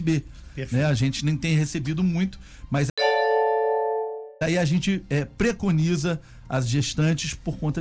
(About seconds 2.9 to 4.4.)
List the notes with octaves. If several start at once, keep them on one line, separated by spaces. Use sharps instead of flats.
A4 C#5 D5 F5 F#5 A5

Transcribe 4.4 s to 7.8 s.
aí a gente é, preconiza as gestantes por conta